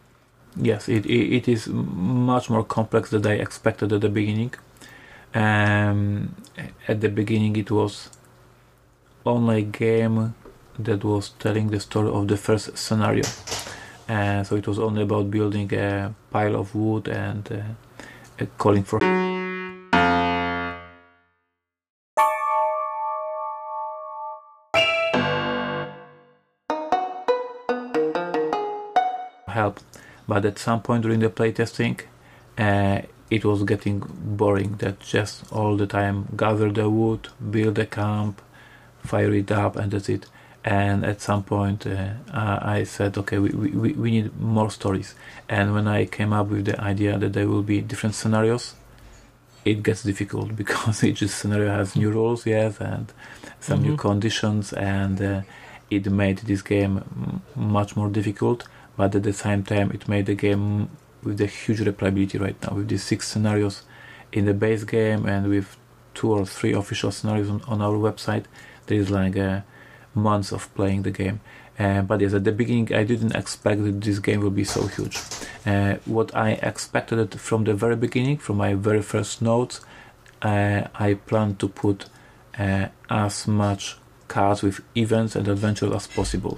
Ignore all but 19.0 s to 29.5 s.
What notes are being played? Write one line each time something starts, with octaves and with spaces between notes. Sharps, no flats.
F#3
F2
D#5 A5 C#6 D6
E5 D7 E7 F7
G1
D#4
F#4
B4
B3
D#3
F3
D#3
G#4
F#5